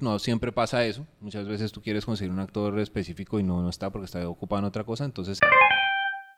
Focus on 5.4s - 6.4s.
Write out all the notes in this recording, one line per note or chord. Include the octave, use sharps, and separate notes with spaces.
D5
C5
G#5
G5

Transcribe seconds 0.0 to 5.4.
no siempre pasa eso. Muchas veces tú quieres conseguir un actor específico y no, no está porque está ocupado en otra cosa. Entonces